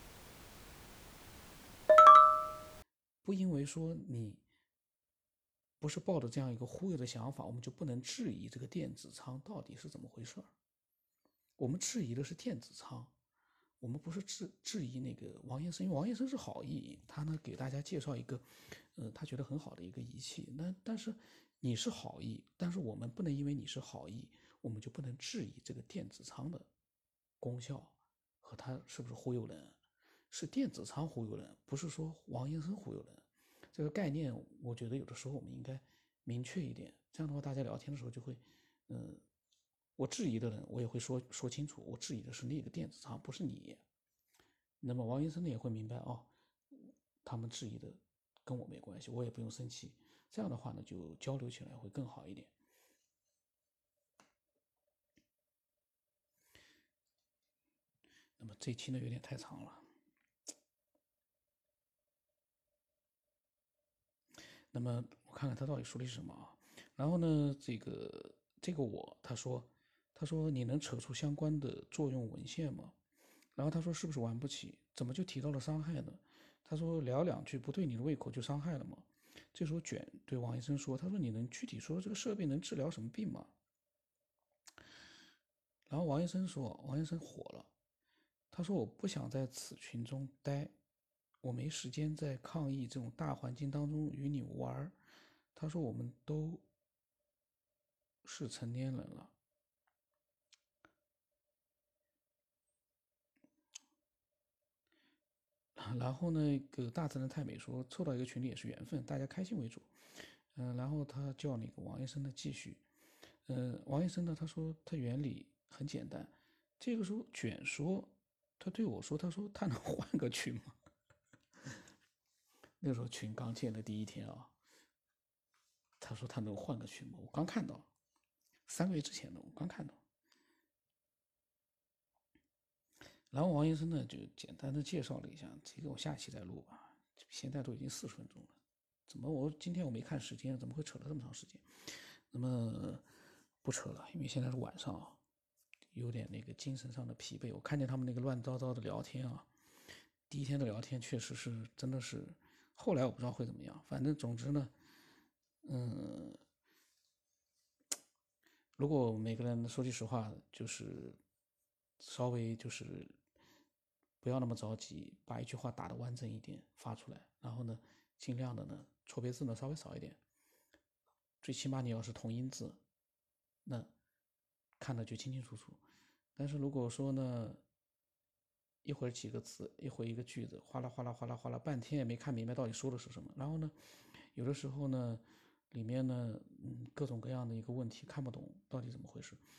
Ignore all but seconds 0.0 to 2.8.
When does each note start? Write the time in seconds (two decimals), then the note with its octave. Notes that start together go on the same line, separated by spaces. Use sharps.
1.90 D#5
1.98 E6
2.07 D6
2.15 E6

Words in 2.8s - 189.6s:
不因为说你不是抱着这样一个忽悠的想法，我们就不能质疑这个电子仓到底是怎么回事儿。我们质疑的是电子仓，我们不是质质疑那个王先生，因为王先生是好意，他呢给大家介绍一个，呃，他觉得很好的一个仪器。那但是你是好意，但是我们不能因为你是好意，我们就不能质疑这个电子仓的功效和它是不是忽悠人。是电子仓忽悠人，不是说王医生忽悠人。这个概念，我觉得有的时候我们应该明确一点。这样的话，大家聊天的时候就会，嗯，我质疑的人，我也会说说清楚，我质疑的是那个电子仓，不是你。那么王医生呢也会明白哦，他们质疑的跟我没关系，我也不用生气。这样的话呢，就交流起来会更好一点。那么这期呢有点太长了。那么我看看他到底说的是什么啊？然后呢，这个这个我他说他说你能扯出相关的作用文献吗？然后他说是不是玩不起？怎么就提到了伤害呢？他说聊两句不对你的胃口就伤害了吗？这时候卷对王医生说，他说你能具体说这个设备能治疗什么病吗？然后王医生说，王医生火了，他说我不想在此群中待。我没时间在抗疫这种大环境当中与你玩儿。他说：“我们都是成年人了。”然后呢，个大自然太美说凑到一个群里也是缘分，大家开心为主。嗯，然后他叫那个王医生的继续。嗯，王医生呢，他说他原理很简单。这个时候卷说，他对我说：“他说他能 换个群吗？”那时候群刚建的第一天啊，他说他能换个群吗？我刚看到，三个月之前的我刚看到。然后王医生呢就简单的介绍了一下，这个我下期再录吧。现在都已经四十分钟了，怎么我今天我没看时间，怎么会扯了这么长时间？那么不扯了，因为现在是晚上啊，有点那个精神上的疲惫。我看见他们那个乱糟糟的聊天啊，第一天的聊天确实是真的是。后来我不知道会怎么样，反正总之呢，嗯，如果每个人说句实话，就是稍微就是不要那么着急，把一句话打得完整一点发出来，然后呢，尽量的呢错别字呢稍微少一点，最起码你要是同音字，那看的就清清楚楚。但是如果说呢，一会儿几个词，一会儿一个句子，哗啦哗啦哗啦哗啦，半天也没看明白到底说的是什么。然后呢，有的时候呢，里面呢，嗯，各种各样的一个问题看不懂到底怎么回事，